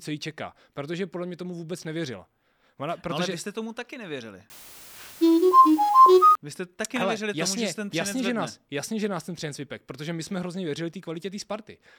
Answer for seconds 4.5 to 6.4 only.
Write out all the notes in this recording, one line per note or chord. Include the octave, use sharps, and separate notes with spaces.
E4
F#4
C6
D#4
G#5
C6
F#4
D#6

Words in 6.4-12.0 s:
Vy jste taky Ale nevěřili jasně, tomu, že ten jasně, že nás, jasně, že nás ten třenec vypek, protože my jsme hrozně věřili té kvalitě té Sparty.